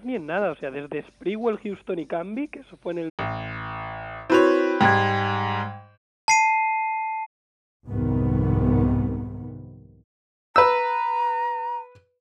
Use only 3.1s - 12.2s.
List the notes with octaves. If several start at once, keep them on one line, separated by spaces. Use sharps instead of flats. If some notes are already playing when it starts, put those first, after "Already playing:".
A1
C4 E4 F#4 B4 C#5 F7
G#2 G3 G#3 G5 G#6
A5 C7 D#7
C2 F2 G#2 C3 D#3 B3
B4 A#5 E6